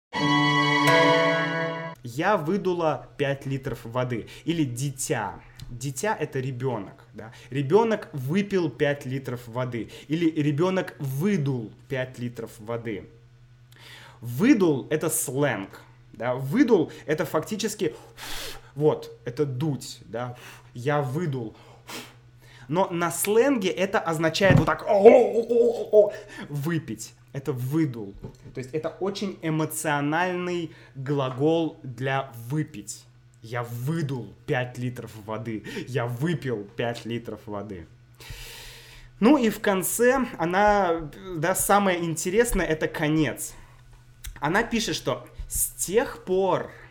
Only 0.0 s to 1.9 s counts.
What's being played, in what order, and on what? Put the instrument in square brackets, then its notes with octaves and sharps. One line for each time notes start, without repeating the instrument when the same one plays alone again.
[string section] D3 B5 C#6
[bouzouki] E3